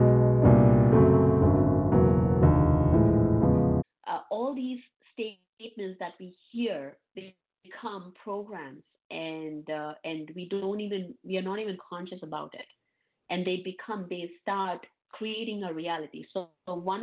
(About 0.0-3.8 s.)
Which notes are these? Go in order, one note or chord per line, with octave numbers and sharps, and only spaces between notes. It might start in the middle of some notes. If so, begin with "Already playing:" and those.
Already playing: B1 B2 G#3
C2 A#2 G3 B3 D4
F#2 C#3 F#3 A3 C4
G#1 F#2 D3
E1 E2 C#3 F#3 A#3
F1 D#2 D3
A#1 A2 E3 G#3
E2 C#3 F3 G#3 B3